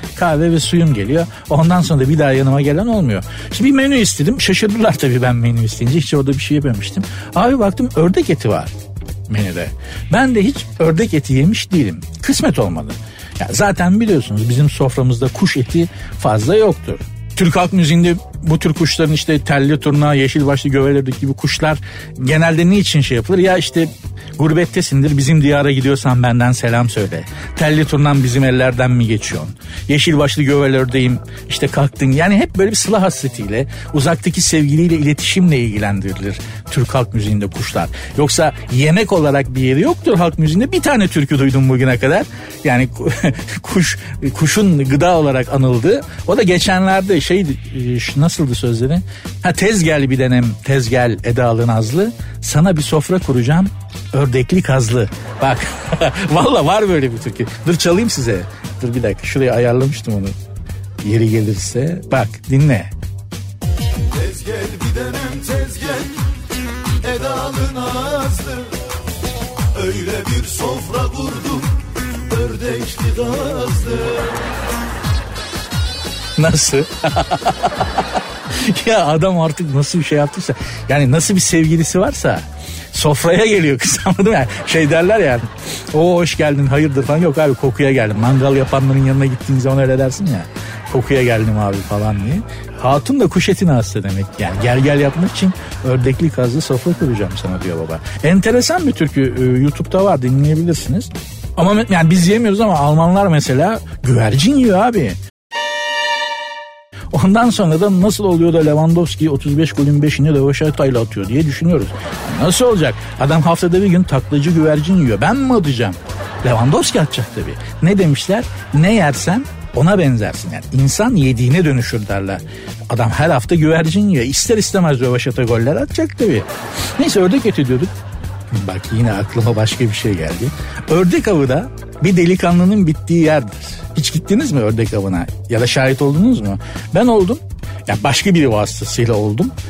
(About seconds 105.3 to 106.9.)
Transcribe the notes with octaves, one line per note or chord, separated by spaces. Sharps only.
D5 A#5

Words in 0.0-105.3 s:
kahve ve suyum geliyor. Ondan sonra da bir daha yanıma gelen olmuyor. Şimdi bir menü istedim. Şaşırdılar tabii ben menü isteyince. Hiç orada bir şey yememiştim. Abi baktım ördek eti var menüde. Ben de hiç ördek eti yemiş değilim. Kısmet olmadı. Ya zaten biliyorsunuz bizim soframızda kuş eti fazla yoktur. Türk halk müziğinde bu tür kuşların işte telli turna, yeşil başlı göveleri gibi kuşlar genelde niçin şey yapılır? Ya işte gurbettesindir bizim diyara gidiyorsan benden selam söyle. Telli turnan bizim ellerden mi geçiyorsun? Yeşil başlı gövelerdeyim işte kalktın. Yani hep böyle bir sıla hasretiyle uzaktaki sevgiliyle iletişimle ilgilendirilir Türk halk müziğinde kuşlar. Yoksa yemek olarak bir yeri yoktur halk müziğinde. Bir tane türkü duydum bugüne kadar. Yani kuş kuşun gıda olarak anıldığı. O da geçenlerde şey nasıldı sözleri? Ha tez gel bir denem tez gel edalı nazlı. Sana bir sofra kuracağım ördekli kazlı. Bak valla var böyle bir türkü. Dur çalayım size. Dur bir dakika şuraya ayarlamıştım onu. Yeri gelirse bak dinle. Tez gel bir denem tez gel edalı nazlı. Öyle bir sofra kurdum ördekli kazlı. Nasıl? ya adam artık nasıl bir şey yaptıysa yani nasıl bir sevgilisi varsa sofraya geliyor kız anladın mı? Yani şey derler yani o hoş geldin hayırdır falan yok abi kokuya geldim. Mangal yapanların yanına gittiğin zaman öyle dersin ya. kokuya geldim abi falan diye. Hatun da kuş etine hasta demek. Yani gel gel yapmak için ördekli kazlı sofra kuracağım sana diyor baba. Enteresan bir türkü e, YouTube'da var dinleyebilirsiniz. Ama yani biz yemiyoruz ama Almanlar mesela güvercin yiyor abi.